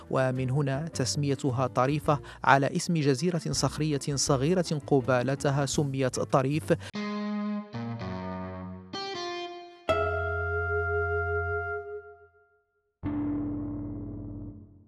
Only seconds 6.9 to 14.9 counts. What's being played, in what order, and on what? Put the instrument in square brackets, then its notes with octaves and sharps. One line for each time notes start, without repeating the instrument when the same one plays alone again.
[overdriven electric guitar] G#3
A#2
F#2
G4
F4
[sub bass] F2 [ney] G#4 [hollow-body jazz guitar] E5 [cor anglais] F5
[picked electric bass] F#1 A2 D4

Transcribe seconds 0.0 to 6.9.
ومن هنا تسميتها طريفة على اسم جزيرة صخرية صغيرة قبالتها سميت طريف